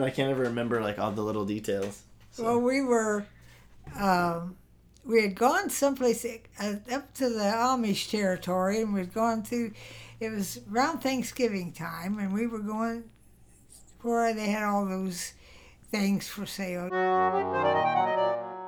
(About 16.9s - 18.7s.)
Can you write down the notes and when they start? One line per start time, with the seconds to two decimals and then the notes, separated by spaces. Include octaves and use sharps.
16.91 F#3 F#4
17.11 F#2
17.32 F#2 G4
17.53 D#3 C5
17.64 D5
17.74 A#2 D#5
17.84 G5
17.95 F#3 F#5
18.05 D#5
18.16 A#2 D5
18.36 F#3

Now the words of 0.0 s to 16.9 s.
and I can't ever remember like all the little details. So, Well, we were, um, we had gone someplace uh, up to the Amish territory, and we'd gone through. It was around Thanksgiving time, and we were going where they had all those things for sale.